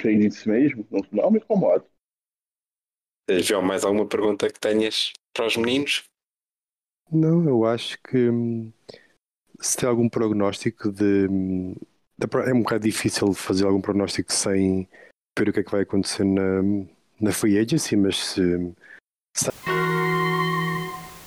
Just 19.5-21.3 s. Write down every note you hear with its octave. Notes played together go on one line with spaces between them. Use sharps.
E3 F#4 A#4 F#5 C6 C#6 A#6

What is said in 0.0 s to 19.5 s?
clientes mesmo. Não, não me incomodo. João, mais alguma pergunta que tenhas para os meninos? Não, eu acho que hum, se tem algum prognóstico de. Hum, é um bocado difícil fazer algum prognóstico sem ver o que é que vai acontecer na, na free agency, mas se, se